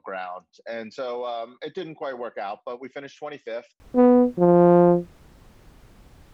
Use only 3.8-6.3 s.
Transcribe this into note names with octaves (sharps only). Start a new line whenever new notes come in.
B3
F3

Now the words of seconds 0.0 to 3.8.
ground. And so um, it didn't quite work out, but we finished 25th,